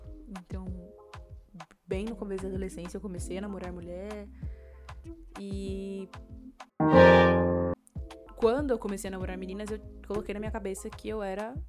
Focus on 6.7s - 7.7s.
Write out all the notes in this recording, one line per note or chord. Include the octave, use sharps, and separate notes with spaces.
D#3
F2 F3 G4 A#4 D5 G#5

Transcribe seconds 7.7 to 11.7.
quando eu comecei a namorar meninas, eu coloquei na minha cabeça que eu era